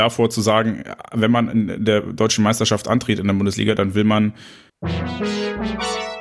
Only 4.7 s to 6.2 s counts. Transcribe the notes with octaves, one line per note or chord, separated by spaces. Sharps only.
F2 A#2 E3 F#3
B3
G#3 G#4 A#4 B4
B1 G3 A3
A4 B4 F#5 A#5 C#6 D6
E5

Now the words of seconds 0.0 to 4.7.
davor zu sagen, wenn man in der deutschen Meisterschaft antritt in der Bundesliga, dann will man